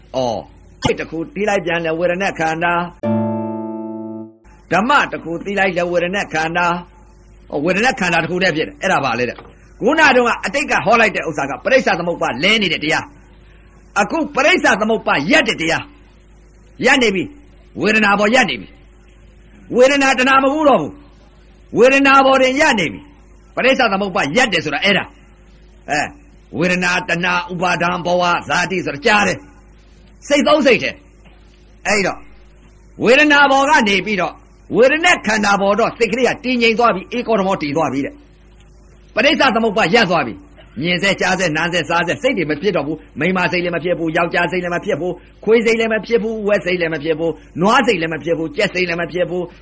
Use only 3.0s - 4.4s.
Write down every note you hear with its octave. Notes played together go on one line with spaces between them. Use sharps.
A2 F4 D5